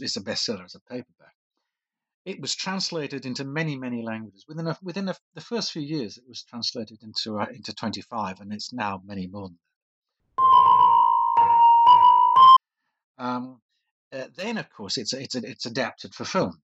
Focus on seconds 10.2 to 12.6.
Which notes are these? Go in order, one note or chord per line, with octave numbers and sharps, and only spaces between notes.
C6
B5
A#5
B5
A#5
B5
C6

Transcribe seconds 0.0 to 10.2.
it's a bestseller as a paperback. It was translated into many many languages within a, within a, the first few years. It was translated into uh, into twenty five, and it's now many more than